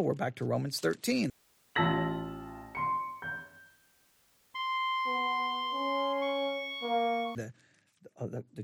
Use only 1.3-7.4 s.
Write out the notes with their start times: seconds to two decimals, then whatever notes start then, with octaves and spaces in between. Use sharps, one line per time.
1.75 A1 F4 A5 E6 A#6 F#7
2.75 C6 C#7
3.22 G6
4.55 C6
5.06 B3
5.73 C#4
6.22 C#6
6.82 A#3